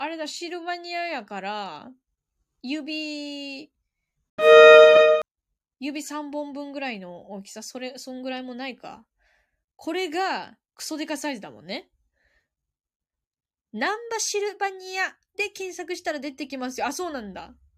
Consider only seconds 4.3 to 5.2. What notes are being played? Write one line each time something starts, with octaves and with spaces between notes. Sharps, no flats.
A#4 D#5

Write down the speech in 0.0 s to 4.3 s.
あれだ、シルバニアやから、指、